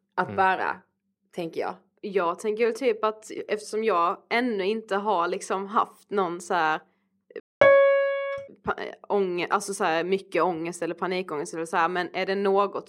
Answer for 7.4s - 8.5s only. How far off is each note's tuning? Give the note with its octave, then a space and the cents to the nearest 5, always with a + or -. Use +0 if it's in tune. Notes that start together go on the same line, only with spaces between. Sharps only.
C#5 -5